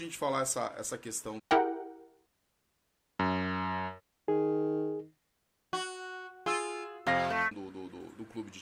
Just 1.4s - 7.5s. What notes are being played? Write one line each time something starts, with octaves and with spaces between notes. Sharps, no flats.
E4 G4 G#4 A#4 F#5 G5
F#2
D#3 G#4
F#4
F4 G#4 E6
F2 C3 F5 A#6
A3